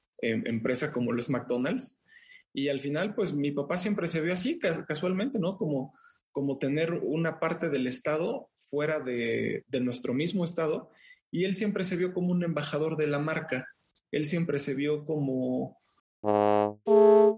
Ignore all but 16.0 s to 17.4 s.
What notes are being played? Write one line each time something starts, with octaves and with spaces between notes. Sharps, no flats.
G#2
A3 G#4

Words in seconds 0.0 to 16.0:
em, empresa como lo es McDonald's. Y al final, pues mi papá siempre se vio así, casualmente, ¿no? Como, como tener una parte del Estado fuera de, de nuestro mismo Estado y él siempre se vio como un embajador de la marca. Él siempre se vio como,